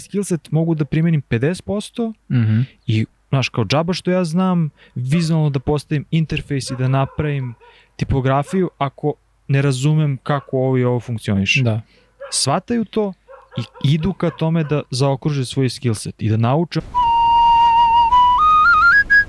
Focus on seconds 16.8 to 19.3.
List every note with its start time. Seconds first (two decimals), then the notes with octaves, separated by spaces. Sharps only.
16.95 B5
17.03 A#5
18.11 B5
18.38 D#6
18.65 F6
18.73 D#6
18.82 F6
18.92 G#6
19.10 G#6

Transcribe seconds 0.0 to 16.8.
skill set mogu da primenim 50% Mhm. i, znaš, kao džaba što ja znam vizualno da postavim interfejs i da napravim tipografiju ako ne razumem kako ovo i ovo funkcioniše Da. Shvataju to i idu ka tome da zaokruže svoj skill set i da nauče